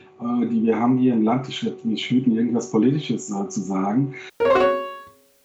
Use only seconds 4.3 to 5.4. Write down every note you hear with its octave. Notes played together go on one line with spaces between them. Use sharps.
A#4
C#5
C5
F#4
C#5